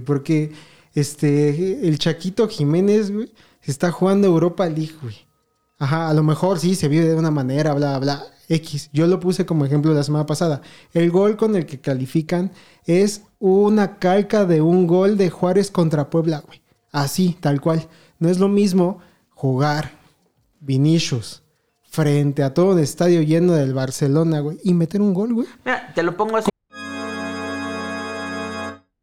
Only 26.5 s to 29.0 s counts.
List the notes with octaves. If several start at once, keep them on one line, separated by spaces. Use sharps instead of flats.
F#2 A3 C#4 C5 D#6 G#6